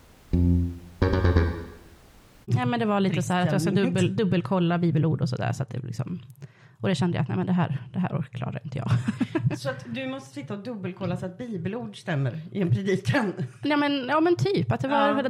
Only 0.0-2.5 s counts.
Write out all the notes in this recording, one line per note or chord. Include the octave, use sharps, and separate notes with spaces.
F2
F#2
F#2
F2
E2